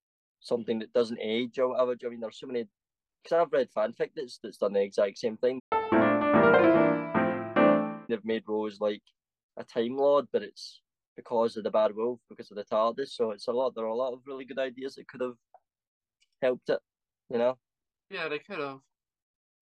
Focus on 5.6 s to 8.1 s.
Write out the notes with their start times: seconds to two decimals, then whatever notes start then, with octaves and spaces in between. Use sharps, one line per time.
5.72 A4
5.92 A#2 A3 C4 E4
6.01 D4
6.21 D4
6.34 A2 E3 G3 A#3 D4
6.43 A#4
6.54 C5
6.59 F4
6.64 E4
6.74 E3 A#3 D4
7.15 A2 F3 C4
7.56 E3 A3 C4 D4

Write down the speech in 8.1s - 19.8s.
They've made Rose like a Time Lord, but it's because of the Bad Wolf, because of the TARDIS. So it's a lot. There are a lot of really good ideas that could have helped it. You know. Yeah, they could have.